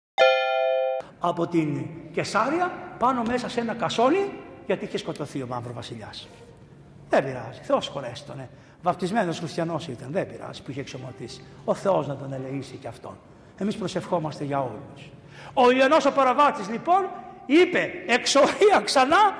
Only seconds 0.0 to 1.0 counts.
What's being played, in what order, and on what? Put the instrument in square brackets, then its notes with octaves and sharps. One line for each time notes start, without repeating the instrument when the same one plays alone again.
[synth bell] C5 E5 G5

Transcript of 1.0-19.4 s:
από την Κεσάρια πάνω μέσα σε ένα κασόνι γιατί είχε σκοτωθεί ο Μαύρος Βασιλιάς. Δεν πειράζει, Θεός χωρέστονε. Βαπτισμένος χριστιανός ήταν, δεν πειράζει που είχε εξομωτήσει. Ο Θεός να τον ελεήσει και αυτόν. Εμείς προσευχόμαστε για όλους. Ο Ιωαννός ο Παραβάτης λοιπόν είπε εξορία ξανά